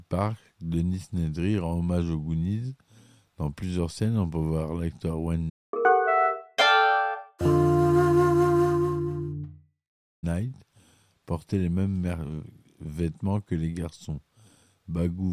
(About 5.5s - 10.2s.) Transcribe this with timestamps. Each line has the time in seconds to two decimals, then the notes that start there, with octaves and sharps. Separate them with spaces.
5.73 G#4 A#4
5.85 G4 A4 F#5
6.07 E5
6.58 A4 D5 F5 G5
7.41 F2 D3 F4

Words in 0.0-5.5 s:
Park, Denis Nedry rend hommage aux Goonies. Dans plusieurs scènes, on peut voir l'acteur Wayne